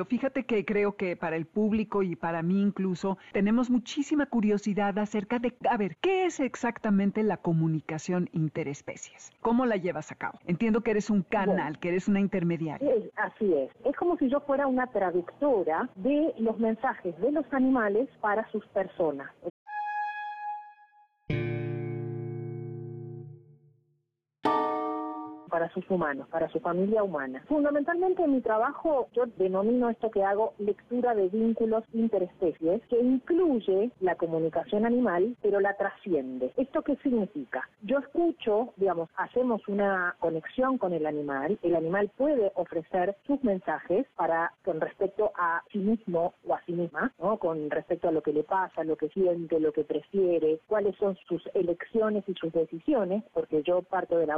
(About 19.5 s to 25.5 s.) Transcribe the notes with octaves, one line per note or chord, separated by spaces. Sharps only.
G#5
A#2 D3
D#4 A4 F#5 A#5 D6